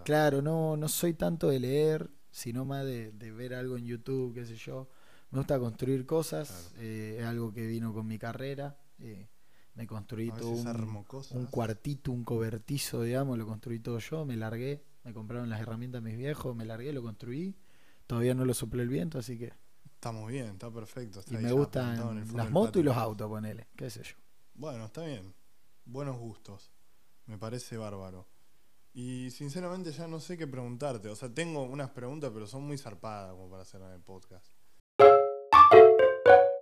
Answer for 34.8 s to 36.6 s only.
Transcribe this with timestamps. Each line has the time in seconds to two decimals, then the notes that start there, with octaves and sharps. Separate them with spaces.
35.00 G#4 C#5 F5 E6
35.53 A5 C#6 D6
35.71 F#4 A4 E5 F5
35.99 C5
36.26 B4 C#5 F#5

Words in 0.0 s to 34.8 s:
Claro, no, no soy tanto de leer, sino más de, de ver algo en YouTube, qué sé yo. Me gusta construir cosas. Claro. eh, es algo que vino con mi carrera. eh, me construí todo un, un cuartito, un cobertizo, digamos, lo construí todo yo, me largué, me compraron las herramientas mis viejos, me largué, lo construí. Todavía no lo sopló el viento, así que Está muy bien, está perfecto. está y me gustan las motos y los autos, ponele, qué sé yo. Bueno, está bien. Buenos gustos. Me parece bárbaro. Y sinceramente ya no sé qué preguntarte. O sea, tengo unas preguntas, pero son muy zarpadas como para hacer en el podcast.